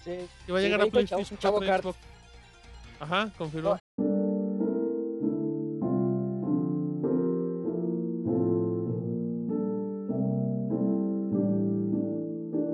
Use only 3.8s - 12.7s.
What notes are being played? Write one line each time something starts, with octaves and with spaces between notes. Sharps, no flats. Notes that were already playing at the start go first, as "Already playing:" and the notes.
G3 A#3 D4 A4
A3 C4 E4 A#4
D3 A3 E4
C3 G3 C4 F4
D3 F3 C4 F4
F3 C4 G4 A#4
F3 A#3 E4 A#4
A2 F3 C4 F4 A4
A#2 F3 A#3
G3 D4 A4
C3 G3 A#3
G3 C4 E4 A4
A2 E3 G3 D4 G4
E3 A3 D4
E3 A#3 D4 G4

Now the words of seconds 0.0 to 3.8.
Sí, sí. Y va a llegar a En 20, PlayStation Chavo 4 y Kart. Xbox. Ajá, No, confirmó.